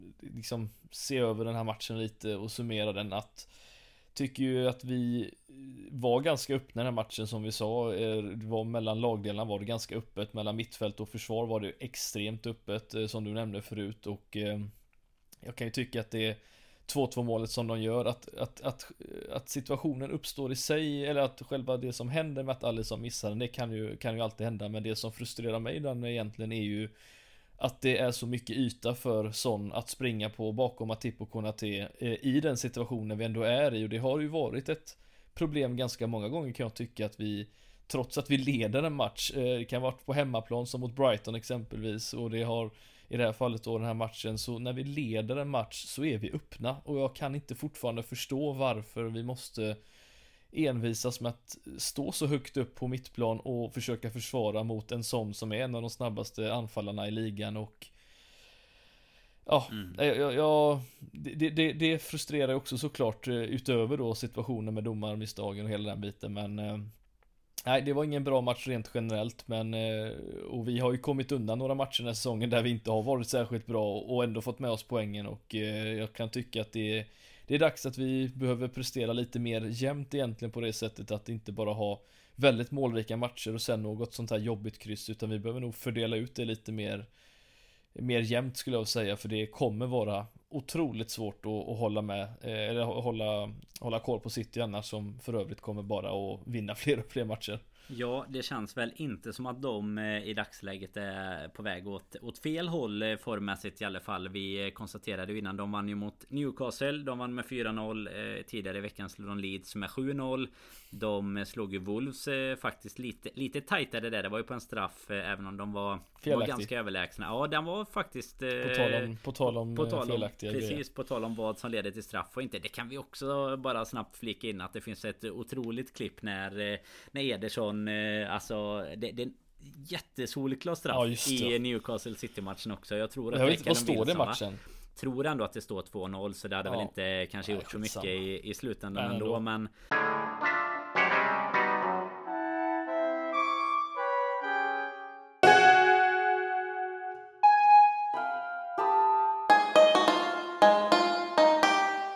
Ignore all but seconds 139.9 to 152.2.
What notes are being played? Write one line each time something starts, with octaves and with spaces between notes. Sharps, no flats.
A2 D3 G#3 G#4
D4 F4 E5
F#2 G#3 G4 C5 C#5 F#5
C3 G3 G#3 C4 C#4
G3 B3 D#4 F#4
F#2
E4 F#5 A5
C4 E4 C5 E5
E4 C#6 D6
B4 C#5 G5 B5
C#4 G4 G#4 G5
F#4 G#4
G#5
F5 G5 B5
G4 A5 B5 D#6
G#4
D#5
F#4
F4
G#3
F4
D#4
G4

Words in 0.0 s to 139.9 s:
liksom se över den här matchen lite och summera den att Tycker ju att vi var ganska öppna den här matchen som vi sa. Eh, det var mellan lagdelarna var det ganska öppet. Mellan mittfält och försvar var det extremt öppet eh, som du nämnde förut och eh, Jag kan ju tycka att det 2-2 målet som de gör, att, att, att, att situationen uppstår i sig, eller att själva det som händer med att Alisson missar den, det kan ju, kan ju alltid hända, men det som frustrerar mig den egentligen är ju att det är så mycket yta för Son att springa på bakom Matip och Konate eh, i den situationen vi ändå är i. Och det har ju varit ett problem ganska många gånger kan jag tycka att vi trots att vi leder en match, eh, det kan vara på hemmaplan som mot Brighton exempelvis och det har i det här fallet då den här matchen, så när vi leder en match så är vi öppna. Och jag kan inte fortfarande förstå varför vi måste envisas med att stå så högt upp på mittplan och försöka försvara mot en sån som är en av de snabbaste anfallarna i ligan och Ja, mm. jag, jag, det, det, det frustrerar också såklart eh, utöver då situationen med domarmisstagen och hela den biten men eh, Nej, det var ingen bra match rent generellt, men eh, och vi har ju kommit undan några matcher den här säsongen där vi inte har varit särskilt bra och ändå fått med oss poängen och jag kan tycka att det är det är dags att vi behöver prestera lite mer jämnt egentligen på det sättet att inte bara ha väldigt målrika matcher och sen något sånt här jobbigt kryss utan vi behöver nog fördela ut det lite mer mer jämnt skulle jag säga för det kommer vara otroligt svårt att, att hålla med eh, eller hålla, hålla koll på City annars som för övrigt kommer bara att vinna fler och fler matcher. Ja, det känns väl inte som att de eh, i dagsläget är på väg åt, åt fel håll eh, formmässigt i alla fall. Vi konstaterade ju innan, de vann ju mot Newcastle. De vann med 4-0. Eh, tidigare i veckan slog de Leeds med 7-0. De slog ju Wolves faktiskt lite, lite tajtare där. Det var ju på en straff även om de var, var ganska överlägsna. Ja, den var faktiskt... På tal om, på tal om, på, på tal om felaktiga Precis, grejer. på tal om vad som leder till straff och inte. Det kan vi också bara snabbt flika in att det finns ett otroligt klipp när, när Ederson från, eh, alltså det, det jättesolklar straff ja, i Newcastle City-matchen också. Jag tror att jag vet inte, vad står det i matchen? Tror ändå att det står 2-0 så det hade ja. väl inte kanske gjort så mycket i, i slutändan Nej, ändå. Men